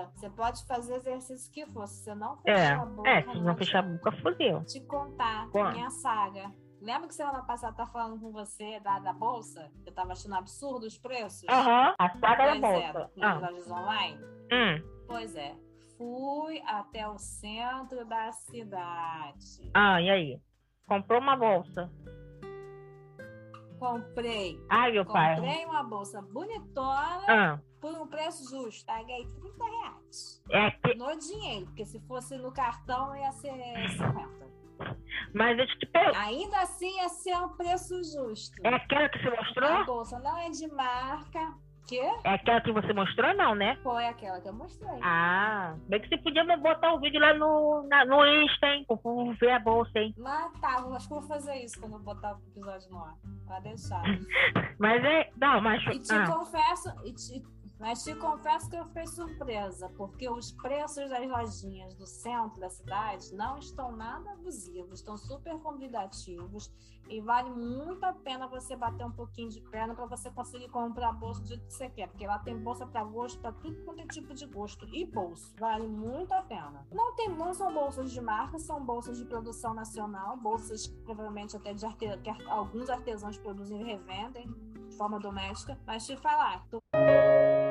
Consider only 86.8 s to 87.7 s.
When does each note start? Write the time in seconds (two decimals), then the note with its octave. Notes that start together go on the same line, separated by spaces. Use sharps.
86.93 C#3 D#5
87.08 C#5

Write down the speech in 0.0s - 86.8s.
Hum. Você pode fazer exercício que for. Se você não fechar é, a boca. É, se não, fechar a boca, fodeu. Te contar, Quando? minha saga. Lembra que semana passada tá falando com você da, da bolsa? Eu tava achando absurdo os preços? Aham, uhum, a saga pois da bolsa. É, ah. lojas online? Hum. Pois é. Fui até o centro da cidade. Ah, e aí? Comprou uma bolsa? Comprei. Ai, meu pai. Comprei uma bolsa bonitona ah. por um preço justo. Paguei 30 reais. É que... No dinheiro, porque se fosse no cartão ia ser 50. Mas eu te pergunto. Ainda assim ia ser um preço justo. É aquela que você mostrou? A bolsa não é de marca. Quê? É aquela que você mostrou, não, né? Foi aquela que eu mostrei. Ah, bem que você podia botar o vídeo lá no, na, no Insta, hein? Pra ver a bolsa, hein? Mas tá, acho que eu vou fazer isso quando eu botar o episódio no ar. Pra deixar. mas é. Não, mas. E te ah. confesso, e te, mas te confesso que eu fiquei surpresa, porque os preços das lojinhas do centro da cidade não estão nada abusivos, estão super convidativos e vale muito a pena você bater um pouquinho de perna para você conseguir comprar bolsa do jeito que você quer, porque lá tem bolsa para gosto, para tudo quanto é tipo de gosto e bolso. Vale muito a pena. Não tem, não são bolsas de marca, são bolsas de produção nacional, bolsas provavelmente até de arte, que alguns artesãos produzem e revendem de forma doméstica, mas te falar, tu